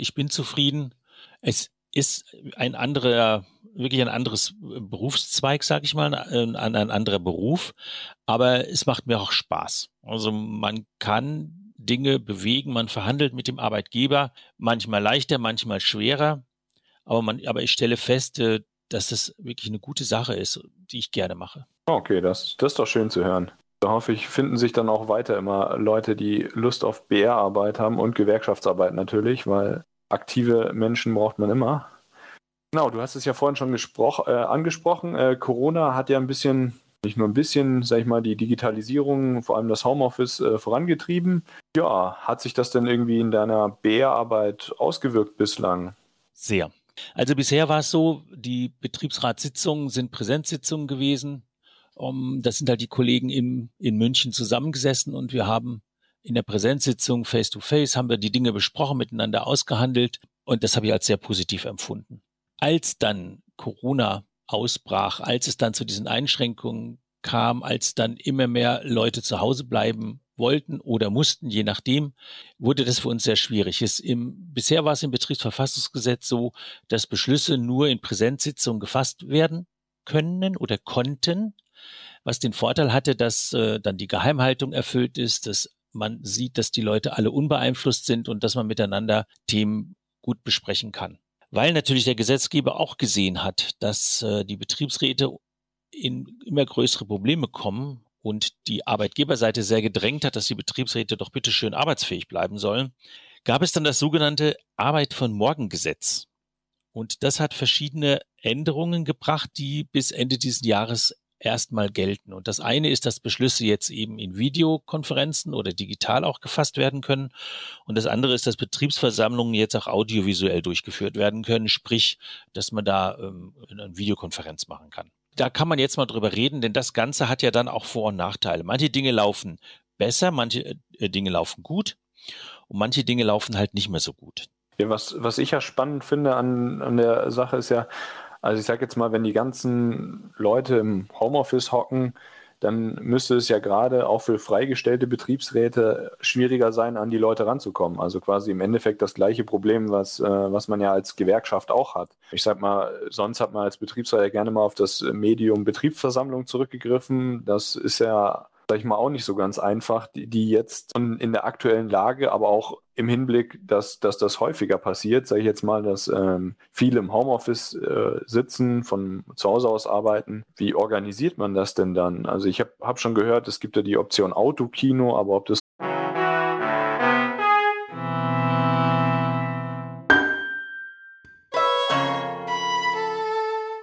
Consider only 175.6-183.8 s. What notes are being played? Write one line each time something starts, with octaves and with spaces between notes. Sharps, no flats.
C#3 E3 F#3
E3 F#4
D2 A2 D3 E4
C3 B3
G#4
B2 E3 C4
G6
B4 C#5 E5
F2 C#3 A#3
B5
A4